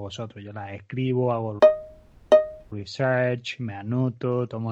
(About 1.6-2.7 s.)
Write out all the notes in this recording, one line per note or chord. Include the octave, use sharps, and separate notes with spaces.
D#5
D#5